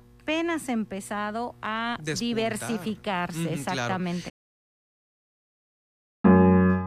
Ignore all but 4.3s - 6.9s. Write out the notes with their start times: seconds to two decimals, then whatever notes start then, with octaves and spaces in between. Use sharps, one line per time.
6.24 F#2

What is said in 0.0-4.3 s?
apenas empezado a diversificarse, exactamente.